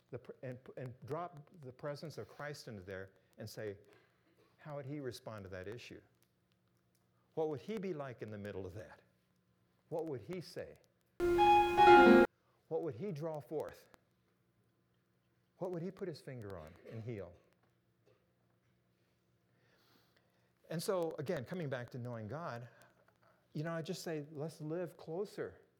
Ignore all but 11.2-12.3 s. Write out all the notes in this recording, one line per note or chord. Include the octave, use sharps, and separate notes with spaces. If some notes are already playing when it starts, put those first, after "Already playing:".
Already playing: F4
G#5
F#4 G#5
F4
C4
A#3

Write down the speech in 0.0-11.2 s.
the, and, and drop the presence of Christ into there and say, how would he respond to that issue? What would he be like in the middle of that? What would he say?